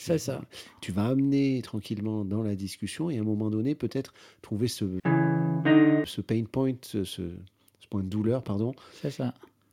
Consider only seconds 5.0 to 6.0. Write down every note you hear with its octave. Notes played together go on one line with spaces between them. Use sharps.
C#3 E3
D3 D#4 D#5